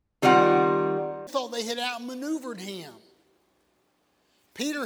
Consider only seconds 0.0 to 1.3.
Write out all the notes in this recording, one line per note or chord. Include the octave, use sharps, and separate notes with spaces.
D#3 G3 C4 F4 F#5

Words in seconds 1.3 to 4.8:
thought they had outmaneuvered him. Peter